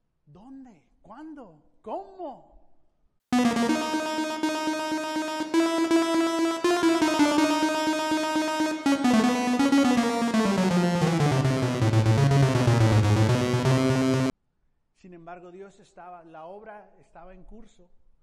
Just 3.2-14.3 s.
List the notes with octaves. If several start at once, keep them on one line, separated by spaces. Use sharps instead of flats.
B3
A#3
A#3
D#4
D#4
E4
E4
F4
E4
D#4
D4
D#4
C#4
B3
A3
B3
C#4
C#4
B3
A#3
A3
G3
F#3
F3
D#3
E3
D3
C3
C3
B2
A2
A2
A2
C#3
C#3
C3
B2
A#2
A2
G#2
G#2
A2
B2
C3